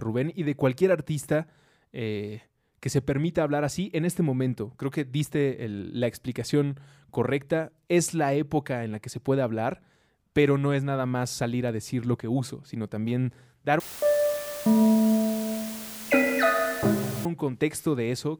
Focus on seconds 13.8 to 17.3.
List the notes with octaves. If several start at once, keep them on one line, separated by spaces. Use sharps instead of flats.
D5
A3
C4 A#4 C#5 B6 D#7
E5 D#6 F#6 A6
A2 C3 G#3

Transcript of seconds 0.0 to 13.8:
Rubén y de cualquier artista. Eh, que se permita hablar así en este momento. Creo que diste la explicación correcta. Es la época en la que se puede hablar, pero no es nada más salir a decir lo que uso, sino también dar